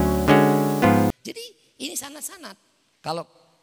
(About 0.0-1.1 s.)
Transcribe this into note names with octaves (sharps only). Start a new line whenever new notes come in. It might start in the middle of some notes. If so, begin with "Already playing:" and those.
Already playing: D2 F#3 C#4
D3 G#3 C#4 F#4
G#2 F3 B3 F4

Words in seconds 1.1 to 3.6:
Jadi ini sanat-sanat. Kalau